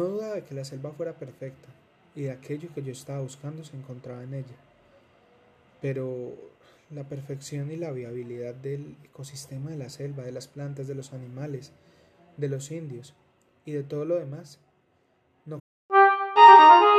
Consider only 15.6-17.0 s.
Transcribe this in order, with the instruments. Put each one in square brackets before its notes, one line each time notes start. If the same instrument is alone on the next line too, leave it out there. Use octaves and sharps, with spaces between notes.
[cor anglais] G4
[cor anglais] G#4 [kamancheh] A#5
[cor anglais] G4
D#4
F4
G#4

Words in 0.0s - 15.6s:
dudaba de que la selva fuera perfecta y de aquello que yo estaba buscando se encontraba en ella. Pero la perfección y la viabilidad del ecosistema de la selva, de las plantas, de los animales, de los indios y de todo lo demás, no